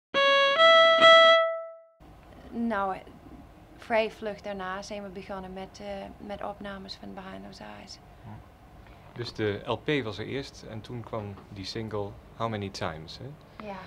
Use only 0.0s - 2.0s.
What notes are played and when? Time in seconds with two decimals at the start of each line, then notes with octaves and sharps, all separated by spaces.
0.15 C#5
0.58 E5
1.01 E5